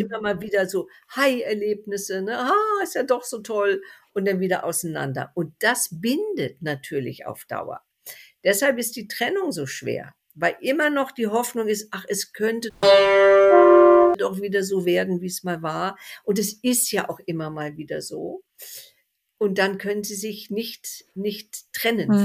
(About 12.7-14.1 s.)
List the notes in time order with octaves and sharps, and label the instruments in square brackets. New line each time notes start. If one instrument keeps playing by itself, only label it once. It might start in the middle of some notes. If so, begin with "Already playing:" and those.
[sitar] G3
[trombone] F4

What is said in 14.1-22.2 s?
doch wieder so werden, wie es mal war. Und es ist ja auch immer mal wieder so und dann können sie sich nicht, nicht trennen mhm.